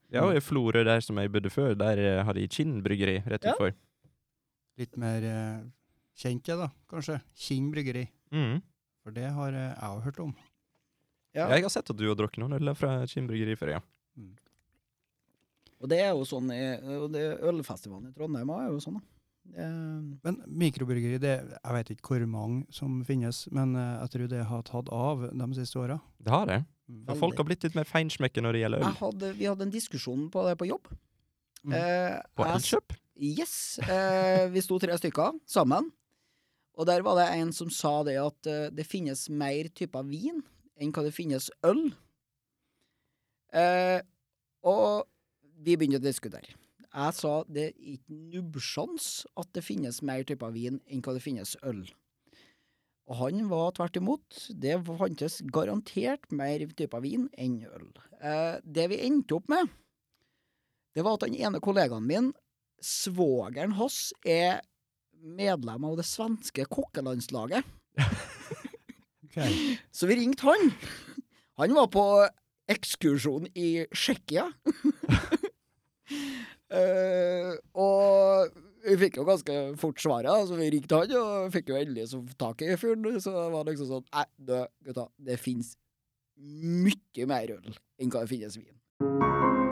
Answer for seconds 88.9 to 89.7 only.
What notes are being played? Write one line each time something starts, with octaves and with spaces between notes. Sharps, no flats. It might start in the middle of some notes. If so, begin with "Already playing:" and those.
C#3
C#2 C#6
C4 C6